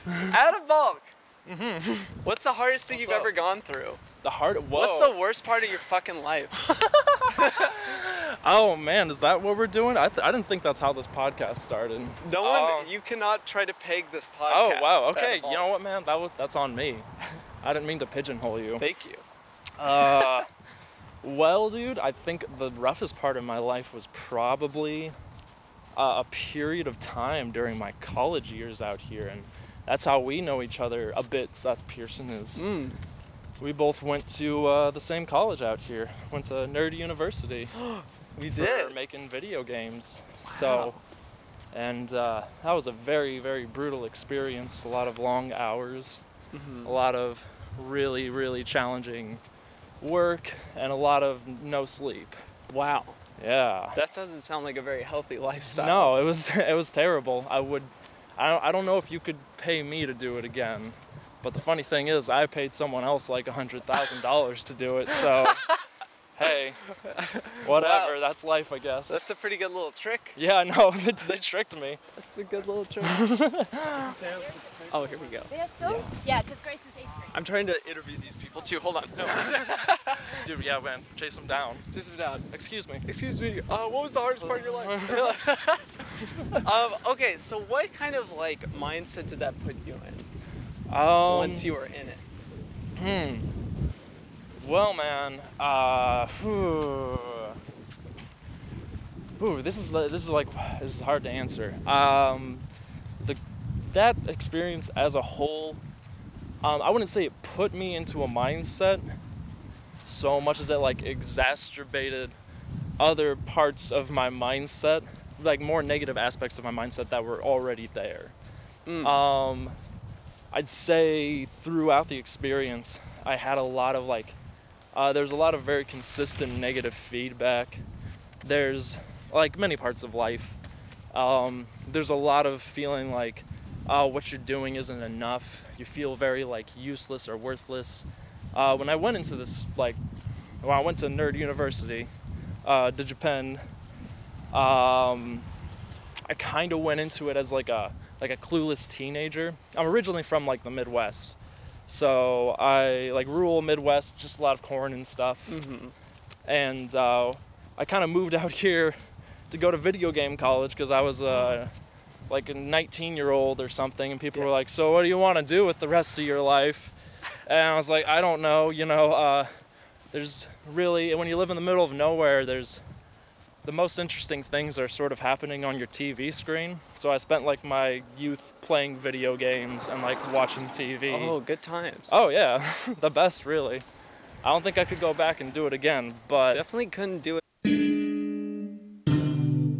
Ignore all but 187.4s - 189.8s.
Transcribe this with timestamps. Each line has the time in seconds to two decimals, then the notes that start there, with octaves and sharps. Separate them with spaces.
187.65 G#3 D4
189.07 B2 D3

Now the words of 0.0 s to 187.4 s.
Adam Balk. What's the hardest thing What's you've up? ever gone through? The heart. Whoa. What's the worst part of your fucking life? Oh man, is that what we're doing? I, th- I didn't think that's how this podcast started. No one. Oh. You cannot try to peg this podcast. Oh wow. Okay. You know what, man? That was that's on me. I didn't mean to pigeonhole you. Thank you. Uh, well, dude, I think the roughest part of my life was probably uh, a period of time during my college years out here, and that's how we know each other a bit. Seth Pearson is. Mm. We both went to uh, the same college out here. Went to Nerd University. We did. making video games. So, and uh, that was a very, very brutal experience. A lot of long hours, Mm-hmm. a lot of really, really challenging work, and a lot of no sleep. Wow. Yeah. That doesn't sound like a very healthy lifestyle. No, it was it was terrible. I would, I don't, I don't know if you could pay me to do it again. But the funny thing is, I paid someone else like a hundred thousand dollars to do it. So, hey, whatever. Wow. That's life, I guess. That's a pretty good little trick. Yeah, no, they, they tricked me. That's a good little trick. oh, here we go. They are still? Yeah, because Grace is eighth grade. I'm trying to interview these people too. Hold on. No. Dude, yeah, man, chase them down. Chase them down. Excuse me. Excuse me. Uh, what was the hardest part of your life? um, okay, so what kind of like mindset did that put you in Um, once you were in it? hmm. Well, man, uh. Ooh, this is this is like this is hard to answer. Um, the that experience as a whole, um, I wouldn't say it put me into a mindset so much as it like exacerbated other parts of my mindset, like more negative aspects of my mindset that were already there. Um, I'd say throughout the experience, I had a lot of like, uh, there's a lot of very consistent negative feedback. There's like many parts of life. Um, there's a lot of feeling like, oh, what you're doing isn't enough. You feel very like useless or worthless. Uh, when I went into this like, when I went to Nerd University, uh, DigiPen, um, I kind of went into it as like a like a clueless teenager. I'm originally from like the Midwest, so I like rural Midwest, just a lot of corn and stuff. And uh, I kind of moved out here to go to video game college because I was uh, like a 19 year old or something, and people were like, "So what do you want to do with the rest of your life?" And I was like, "I don't know. You know, uh, there's really when you live in the middle of nowhere, there's the most interesting things are sort of happening on your TV screen. So I spent like my youth playing video games and like watching TV. Oh, good times. Oh, yeah, the best really. I don't think I could go back and do it again, but Definitely couldn't do